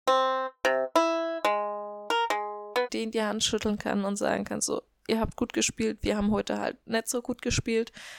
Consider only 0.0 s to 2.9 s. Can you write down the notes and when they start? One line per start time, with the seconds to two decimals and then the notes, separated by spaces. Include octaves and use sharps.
0.07 C4
0.65 C3
0.95 E4
1.45 G#3
2.10 A#4
2.30 G#3
2.76 B3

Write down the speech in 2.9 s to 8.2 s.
denen die Hand schütteln kann und sagen kann, so, ihr habt gut gespielt, wir haben heute halt nicht so gut gespielt,